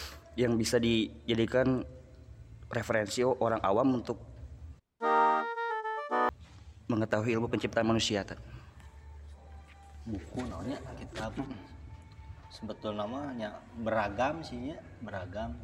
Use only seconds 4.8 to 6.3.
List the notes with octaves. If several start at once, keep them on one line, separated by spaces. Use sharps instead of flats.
A#3 D#4 G4 A#4
A#4
A4
A4
D5
B3 D#4 F#4 A4 D5